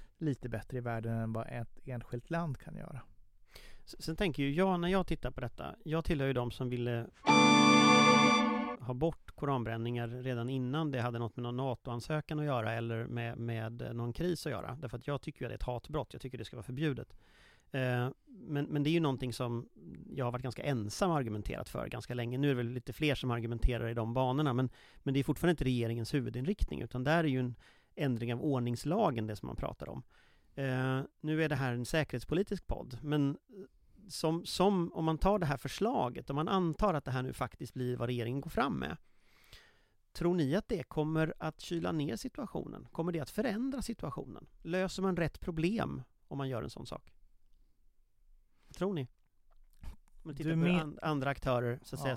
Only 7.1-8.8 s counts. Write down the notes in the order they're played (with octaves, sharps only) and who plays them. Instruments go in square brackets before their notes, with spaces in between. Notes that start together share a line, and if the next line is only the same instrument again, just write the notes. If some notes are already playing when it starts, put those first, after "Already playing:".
[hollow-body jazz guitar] A#2 D3 A5 [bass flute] A3 [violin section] B3 D4 C#6 [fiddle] D6